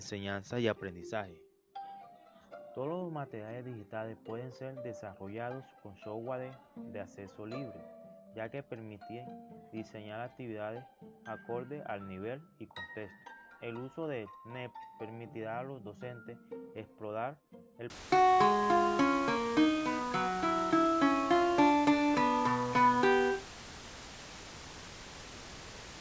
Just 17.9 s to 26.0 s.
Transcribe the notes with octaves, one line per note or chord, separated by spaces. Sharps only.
F#4
G#3
F4
C#4
A#3
D#4
B3
F#3
E4
E4
C#4
F4
D4
D4
B3
B2
B3
G4